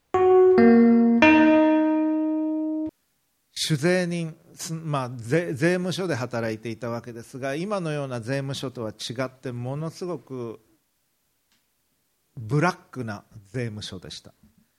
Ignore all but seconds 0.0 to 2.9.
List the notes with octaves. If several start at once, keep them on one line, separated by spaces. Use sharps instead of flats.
F#4
A#3
D#4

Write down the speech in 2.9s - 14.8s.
酒税人、まあ、税務署で働いていたわけですが今のような税務署とは違ってものすごくブラックな税務署でした。